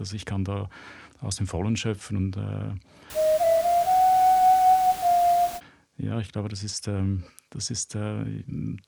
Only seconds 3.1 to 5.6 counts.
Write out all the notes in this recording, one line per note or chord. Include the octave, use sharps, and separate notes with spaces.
D#5
F5
E5
F5
F#5
F5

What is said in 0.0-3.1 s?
Also ich kann da aus dem Vollen schöpfen und äh,